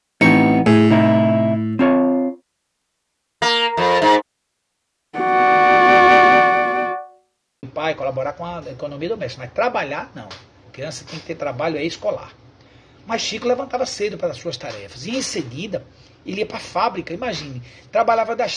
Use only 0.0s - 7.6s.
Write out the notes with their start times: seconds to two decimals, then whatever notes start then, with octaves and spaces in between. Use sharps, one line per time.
0.21 A1 B3 C4 D#4 C#6
0.66 A2 G#4
0.90 C3 D#4 E4
1.79 C4 F4 C#5
3.42 A#3
3.77 F2
4.02 G#2
5.19 F#4 D5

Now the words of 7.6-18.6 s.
o pai colaborar com a economia doméstica. Mas trabalhar, não. A criança tem que ter trabalho é escolar. Mas Chico levantava cedo para as suas tarefas. E em seguida, ele ia para a fábrica, imagine. Trabalhava das